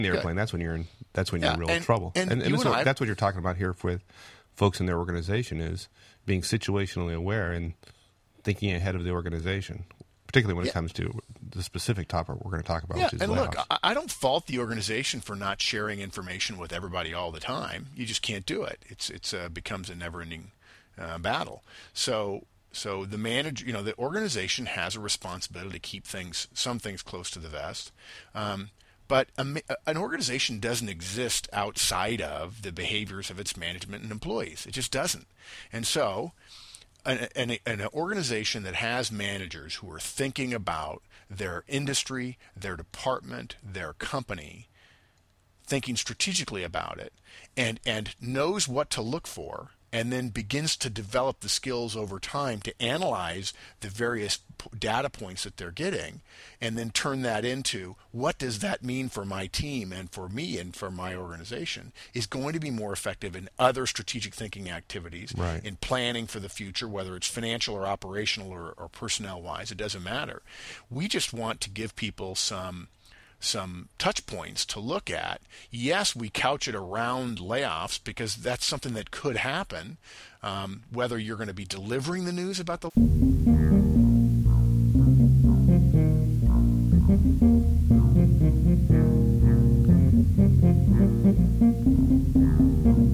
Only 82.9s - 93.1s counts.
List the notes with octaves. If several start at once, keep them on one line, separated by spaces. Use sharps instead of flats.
F1 D#2 A#3
C4
F1 D#2 A#3
G3
A#1 A#2 A#3
A#1 A#2
C2 C3 C4
C4
A#3
C2 C3 A#3
F3
A#1 A#2 D#3
A#1 A#2
F1 D#2 F3
G3
C4
F1 D#2 A#3
C2 A#2 A#3
F3
C2 A#2 D#3
F3
C2 A#2 D#3
C2 A#2
G1 F2 C3 F3
A#3
G1 F2 C3 G3
F3
A#1 A#2 G3
G3
G3
A#1 A#2 F3
A#3
F1 D#2 C4
C4
C4
F1 D#2 C4
C4
C2 A#2 A#3
A#3